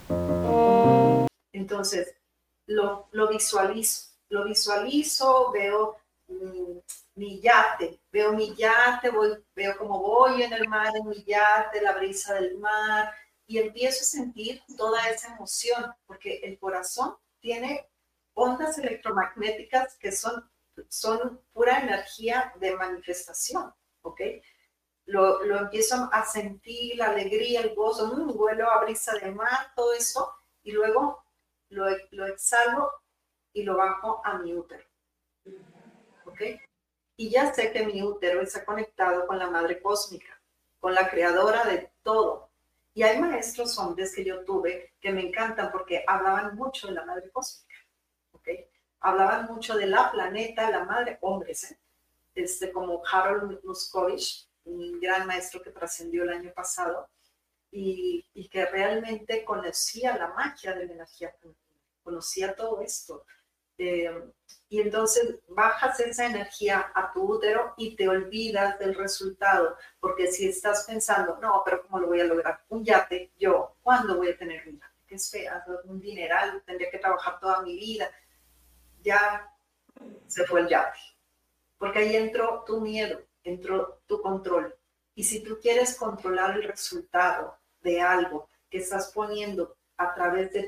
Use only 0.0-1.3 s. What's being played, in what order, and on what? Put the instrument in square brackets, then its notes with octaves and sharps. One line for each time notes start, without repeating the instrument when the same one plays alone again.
[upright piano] F2
F2
[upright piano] D#3 [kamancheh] A#3
[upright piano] G3
C3
D#3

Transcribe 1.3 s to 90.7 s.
Entonces, lo, visualizo, lo visualizo, veo mm, mi yate, veo mi yate, voy, veo cómo voy en el mar, en mi yate, la brisa del mar, y empiezo a sentir toda esa emoción, porque el corazón tiene ondas electromagnéticas que son, son pura energía de manifestación, ¿ok? Lo, lo empiezo a sentir, la alegría, el gozo, un mm, vuelo a brisa del mar, todo eso, y luego lo, lo exhalo y lo bajo a mi útero. ¿Ok? Y ya sé que mi útero está conectado con la madre cósmica, con la creadora de todo. Y hay maestros hombres que yo tuve que me encantan porque hablaban mucho de la madre cósmica. hablaban mucho de la planeta, la madre, hombres, ¿eh? este, como Harold Muscovich, un gran maestro que trascendió el año pasado, y, que realmente conocía la magia de la energía femenina, conocía todo esto. Eh, y entonces bajas esa energía a tu útero y te olvidas del resultado, porque si estás pensando, no, pero ¿cómo lo voy a lograr? Un yate, yo, ¿cuándo voy a tener un yate? ¿Qué esperas? Un dineral, tendría que trabajar toda mi vida. Ya se fue el yate, porque ahí entró tu miedo, entró tu control. Y si tú quieres controlar el resultado de algo que estás poniendo a través de